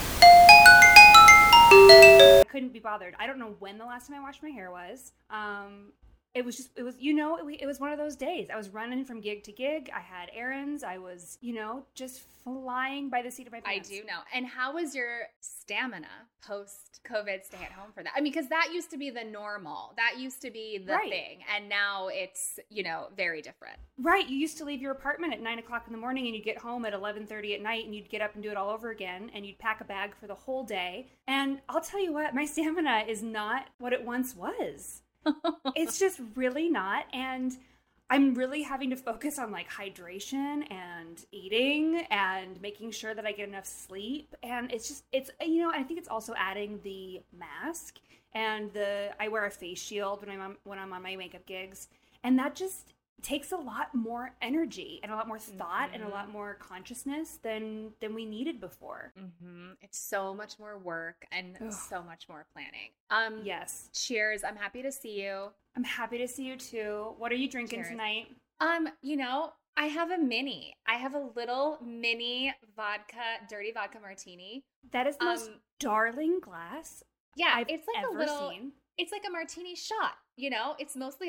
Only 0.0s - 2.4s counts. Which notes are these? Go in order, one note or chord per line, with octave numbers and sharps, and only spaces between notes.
F5
G#5
F#6
C7
G#5
E6
C7
A#5
G4
E5
E7
C#5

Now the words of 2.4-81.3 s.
couldn't be bothered. I don't know when the last time I washed my hair was. Um, it was just, it was, you know, it, it was one of those days. I was running from gig to gig. I had errands. I was, you know, just flying by the seat of my pants. I do know. And how was your stamina post COVID stay at home for that? I mean, because that used to be the normal, that used to be the Right. thing. And now it's, you know, very different. Right. You used to leave your apartment at nine o'clock in the morning and you'd get home at eleven thirty at night and you'd get up and do it all over again and you'd pack a bag for the whole day. And I'll tell you what, my stamina is not what it once was. It's just really not. And I'm really having to focus on like hydration and eating and making sure that I get enough sleep. And it's just, it's, you know, I think it's also adding the mask and the, I wear a face shield when I'm when I'm on my makeup gigs. And that just takes a lot more energy and a lot more thought and a lot more consciousness than than we needed before. hmm It's so much more work and Ugh. so much more planning. Um, Yes. Cheers. I'm happy to see you. I'm happy to see you too. What are you drinking Cheers. tonight? Um, you know, I have a mini. I have a little mini vodka, dirty vodka martini. That is the most Um, darling glass Yeah, I've it's like a little seen. it's like a martini shot, you know? It's mostly